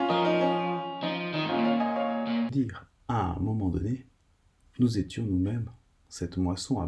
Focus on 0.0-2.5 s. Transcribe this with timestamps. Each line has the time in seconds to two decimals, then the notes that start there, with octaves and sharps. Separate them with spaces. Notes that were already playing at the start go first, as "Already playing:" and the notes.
Already playing: C#4 F4
0.09 F3 A#4 D#5
0.25 D#4
0.41 C#4
1.03 F3 D#4
1.33 D#3 D#4
1.44 G#2 C#4 F4
1.54 A#2
1.65 C#5 F5
1.80 D#5 G#5
1.96 C#5 F5
2.26 A#2